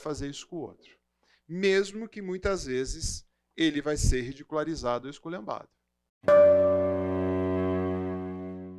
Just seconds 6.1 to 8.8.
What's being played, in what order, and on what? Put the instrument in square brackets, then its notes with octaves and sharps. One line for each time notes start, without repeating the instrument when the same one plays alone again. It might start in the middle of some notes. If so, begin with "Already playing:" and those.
[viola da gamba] F#2 [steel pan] D5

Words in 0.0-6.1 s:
fazer isso com o outro. Mesmo que muitas vezes ele vai ser ridicularizado ou esculhambado.